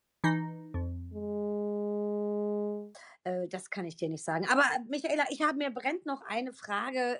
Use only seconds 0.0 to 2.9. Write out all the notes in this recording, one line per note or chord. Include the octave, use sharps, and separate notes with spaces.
E3 D#4
F2
G#3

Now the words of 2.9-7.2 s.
Äh, das kann ich dir nicht sagen. Aber Michaela, ich habe mir brennt noch eine Frage.